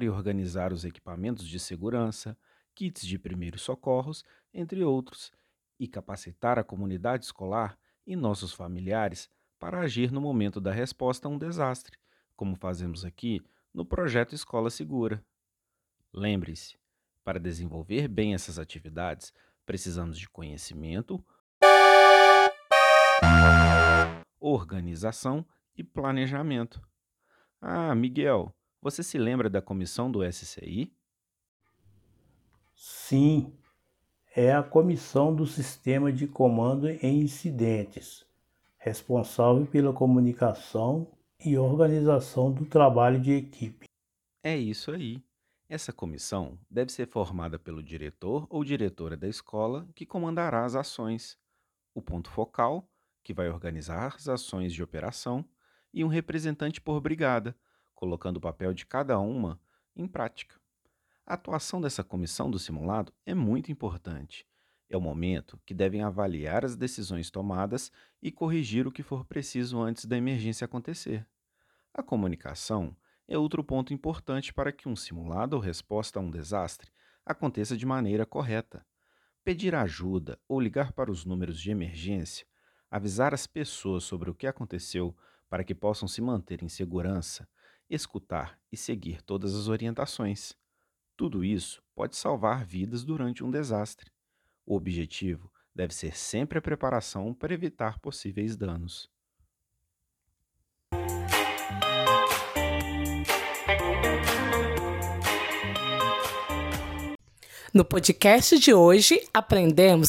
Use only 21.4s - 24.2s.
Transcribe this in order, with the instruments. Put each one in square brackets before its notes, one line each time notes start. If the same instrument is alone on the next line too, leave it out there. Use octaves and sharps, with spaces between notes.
[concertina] G4 F#5 G#5 [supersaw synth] D5
[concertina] C#5 G5 [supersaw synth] D#5
[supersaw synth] E2 [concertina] F5 F6